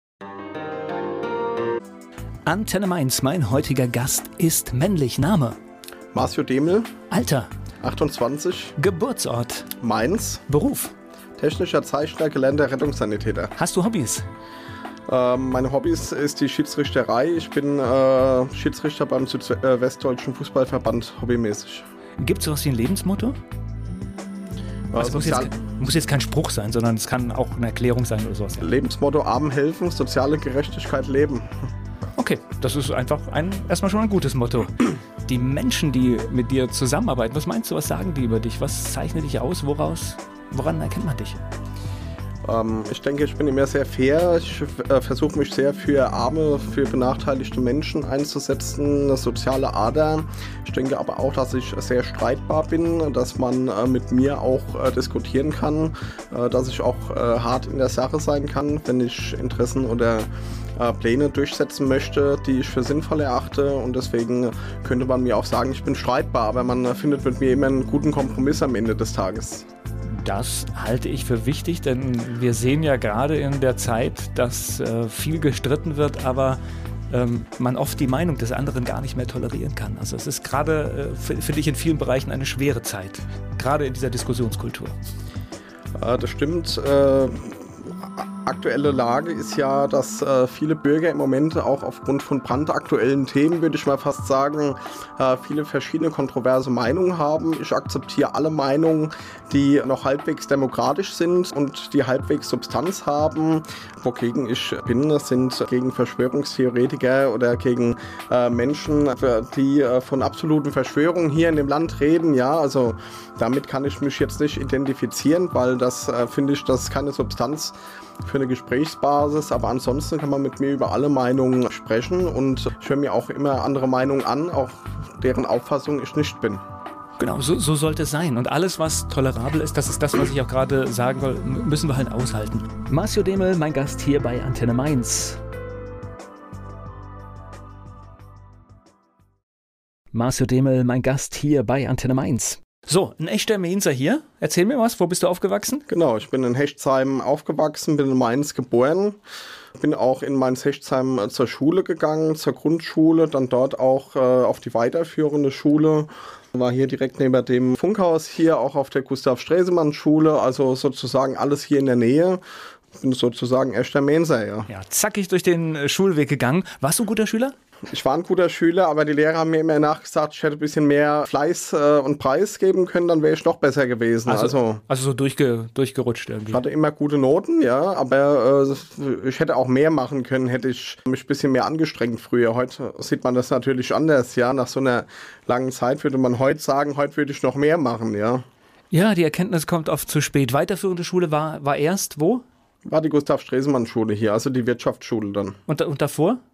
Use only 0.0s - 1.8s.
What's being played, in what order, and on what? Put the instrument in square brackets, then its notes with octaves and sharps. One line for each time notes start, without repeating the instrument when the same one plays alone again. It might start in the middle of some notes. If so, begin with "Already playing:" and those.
[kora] G2
[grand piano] D#4
[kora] D#3 [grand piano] C4
[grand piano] C4
[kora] G2 [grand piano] F4
[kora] A#3 [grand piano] A#4
[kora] A#2 [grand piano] C5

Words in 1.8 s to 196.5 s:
Antenne Mainz, mein heutiger Gast ist männlich. Name, Marcio Demel, Alter, 28, Geburtsort, Mainz, Beruf. technischer Zeichner, gelernter Rettungssanitäter. Hast du Hobbys? Ähm, meine Hobbys ist die Schiedsrichterei. Ich bin äh, Schiedsrichter beim Südwestdeutschen Fußballverband hobbymäßig. Gibt es sowas wie ein Lebensmotto? Also muss, jetzt, muss jetzt kein Spruch sein, sondern es kann auch eine Erklärung sein oder sowas. Ja. Lebensmotto Armen helfen, soziale Gerechtigkeit leben. Okay, das ist einfach ein, erstmal schon ein gutes Motto. Die Menschen, die mit dir zusammenarbeiten, was meinst du, was sagen die über dich? Was zeichnet dich aus? Woraus, woran erkennt man dich? Ähm, ich denke, ich bin immer sehr fair. Ich äh, versuche mich sehr für arme, für benachteiligte Menschen einzusetzen, eine soziale Ader. Ich denke aber auch, dass ich sehr streitbar bin, dass man äh, mit mir auch äh, diskutieren kann, äh, dass ich auch äh, hart in der Sache sein kann, wenn ich Interessen oder äh, Pläne durchsetzen möchte, die ich für sinnvoll erachte. Und deswegen könnte man mir auch sagen, ich bin streitbar, aber man findet mit mir immer einen guten Kompromiss am Ende des Tages. Das halte ich für wichtig, denn wir sehen ja gerade in der Zeit, dass äh, viel gestritten wird, aber ähm, man oft die Meinung des anderen gar nicht mehr tolerieren kann. Also es ist gerade, äh, finde ich, in vielen Bereichen eine schwere Zeit, gerade in dieser Diskussionskultur. Äh, das stimmt. Äh, aktuelle Lage ist ja, dass äh, viele Bürger im Moment auch aufgrund von brandaktuellen Themen, würde ich mal fast sagen, äh, viele verschiedene kontroverse Meinungen haben. Ich akzeptiere alle Meinungen, die noch halbwegs demokratisch sind und die halbwegs Substanz haben. Wogegen ich bin, das sind gegen Verschwörungstheoretiker oder gegen äh, Menschen, die äh, von absoluten Verschwörungen hier in dem Land reden. Ja, also damit kann ich mich jetzt nicht identifizieren, weil das äh, finde ich, das ist keine Substanz für eine Gesprächsbasis, aber ansonsten kann man mit mir über alle Meinungen sprechen und ich höre mir auch immer andere Meinungen an, auch deren Auffassung ich nicht bin. Genau, so, so sollte es sein. Und alles, was tolerabel ist, das ist das, was ich auch gerade sagen will, m- müssen wir halt aushalten. Marcio Demel, mein Gast hier bei Antenne Mainz. Marcio Demel, mein Gast hier bei Antenne Mainz. So, ein echter Mainzer hier. Erzähl mir was, wo bist du aufgewachsen? Genau, ich bin in Hechtsheim aufgewachsen, bin in Mainz geboren, bin auch in Mainz-Hechtsheim äh, zur Schule gegangen, zur Grundschule, dann dort auch äh, auf die weiterführende Schule. War hier direkt neben dem Funkhaus hier auch auf der Gustav-Stresemann-Schule, also sozusagen alles hier in der Nähe. Bin sozusagen echter Mainzer, ja. Ja, zackig durch den äh, Schulweg gegangen. Warst du ein guter Schüler? Ich war ein guter Schüler, aber die Lehrer haben mir immer nachgesagt, ich hätte ein bisschen mehr Fleiß äh, und Preis geben können, dann wäre ich noch besser gewesen. Also, also so durchge, durchgerutscht irgendwie. ich hatte immer gute Noten, ja, aber äh, ich hätte auch mehr machen können, hätte ich mich ein bisschen mehr angestrengt früher. Heute sieht man das natürlich anders, ja. Nach so einer langen Zeit würde man heute sagen, heute würde ich noch mehr machen, ja. Ja, die Erkenntnis kommt oft zu spät. Weiterführende Schule war, war erst wo? War die Gustav-Stresemann-Schule hier, also die Wirtschaftsschule dann. Und, und davor?